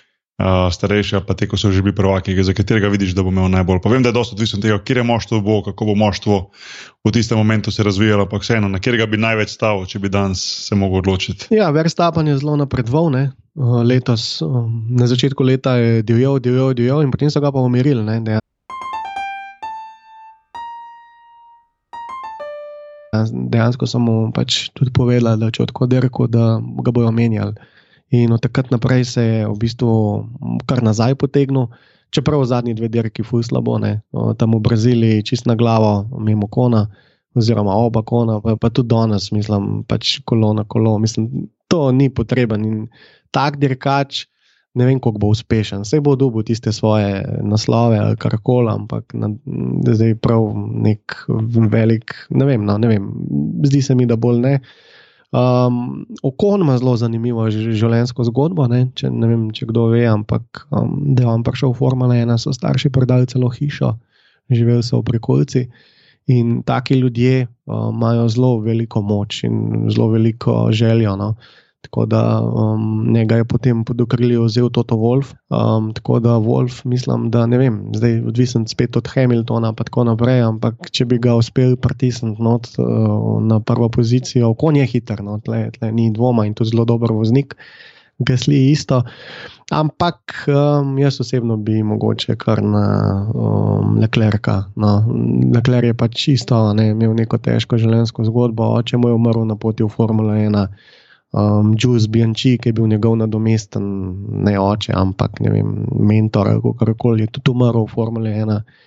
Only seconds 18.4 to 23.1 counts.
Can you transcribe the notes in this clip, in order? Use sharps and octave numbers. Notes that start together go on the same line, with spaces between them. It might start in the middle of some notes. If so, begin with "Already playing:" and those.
C6
C6
A5
G5
G5
A5
A#5
A#5
C6
A5
D5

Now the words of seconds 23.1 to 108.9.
Dejansko so mu pač tudi povedali, da če odkud je rekel, da ga bojo menjali. In od takrat naprej se je v bistvu kar nazaj potegnil, čeprav v zadnji dve dirki fu slabo, ne? tam v Braziliji, čist na glavo, mimo kona, oziroma oba kona, pa, pa tudi danes, mislim, pač kolo na kolo. Mislim, to ni potreben in tak dirkač ne vem, koliko bo uspešen. Vse bo dobil tiste svoje naslove ali kar koli, ampak na, zdaj prav nek velik, ne vem, no, ne vem, zdi se mi, da bolj ne. Um, Okon ima zelo zanimivo življenjsko zgodbo. Ne? Če, ne vem, če kdo ve, ampak um, da je on prišel v Formule 1, so starši prodali celo hišo, živeli so v prekolci. In taki ljudje um, imajo zelo veliko moč in zelo veliko željo. No? Tako da um, njega je potem pod okriljem vzel Toto Wolf. Um, tako da Wolf, mislim, da ne vem, zdaj odvisen spet od Hamiltona in tako naprej, ampak če bi ga uspel pritisniti not, uh, na prvo pozicijo, konj je hiter, no, tle, tle ni dvoma in to zelo dober voznik, gasli isto. Ampak um, jaz osebno bi mogoče kar na um, Leclerca. No. Leclerc je pač čisto, ne, imel neko težko življenjsko zgodbo, oče mu je umrl na poti v Formula 1 um, Jules Bianchi, ki je bil njegov nadomesten, ne oče, ampak ne vem, mentor ali kako koli, je tudi umrl v Formule 1.